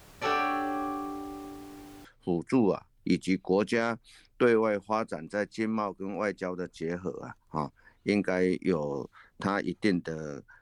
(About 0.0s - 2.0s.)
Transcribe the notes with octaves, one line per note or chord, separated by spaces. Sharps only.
D4 F#4 G4 A4 C#5 D5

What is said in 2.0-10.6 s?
辅助啊，以及国家对外发展在经贸跟外交的结合啊，哈，应该有他一定的